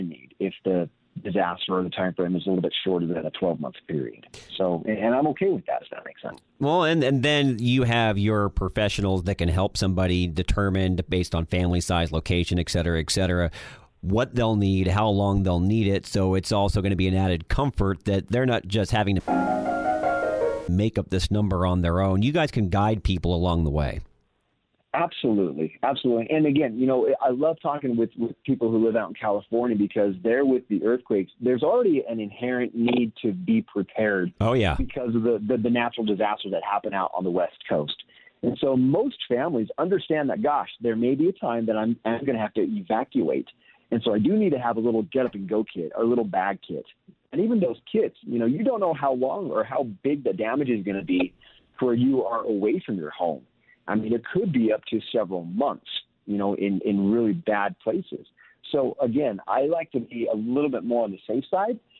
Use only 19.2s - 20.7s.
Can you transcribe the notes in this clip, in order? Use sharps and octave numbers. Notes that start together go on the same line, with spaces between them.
G#2 F#3 C4 D#4 F5 G#5
D#5 F#5
C#5 F5
D#5 F#5
C#5 F5
C5 D#5
A#4 C#5